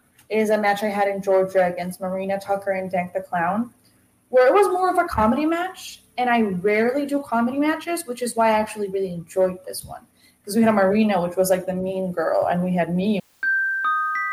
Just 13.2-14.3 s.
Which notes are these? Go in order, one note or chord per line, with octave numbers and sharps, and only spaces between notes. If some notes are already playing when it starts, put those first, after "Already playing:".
G6
D#6
B6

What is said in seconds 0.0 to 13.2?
is a match I had in Georgia against Marina Tucker and Dank the Clown, where it was more of a comedy match. And I rarely do comedy matches, which is why I actually really enjoyed this one. Because we had a Marina, which was like the mean girl, and we had me,